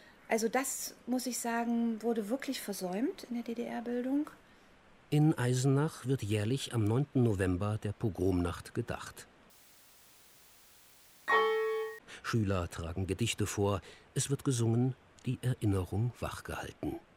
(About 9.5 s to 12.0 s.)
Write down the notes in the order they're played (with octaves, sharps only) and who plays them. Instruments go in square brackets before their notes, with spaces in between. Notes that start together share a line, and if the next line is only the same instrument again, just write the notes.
[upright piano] A4 G#5 C#6 A#6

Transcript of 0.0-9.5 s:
Also das, muss ich sagen, wurde wirklich versäumt in der DDR-Bildung. In Eisenach wird jährlich am 9. November der Pogromnacht gedacht.